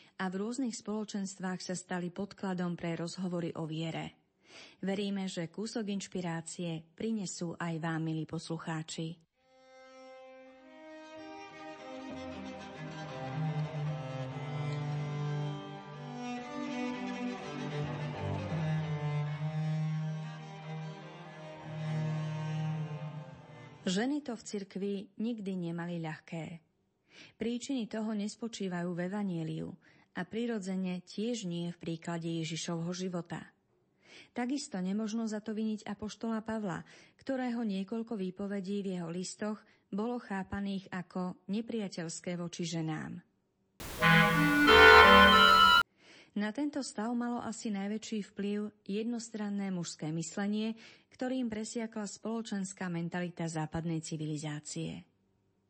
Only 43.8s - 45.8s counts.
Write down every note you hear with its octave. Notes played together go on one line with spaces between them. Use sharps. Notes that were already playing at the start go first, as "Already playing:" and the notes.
E3 G#3
D4
D#2 G4 A4 B4 C6 F6
G3 B4 C6
B5 E6 F6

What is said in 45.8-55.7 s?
Na tento stav malo asi najväčší vplyv jednostranné mužské myslenie, ktorým presiakla spoločenská mentalita západnej civilizácie.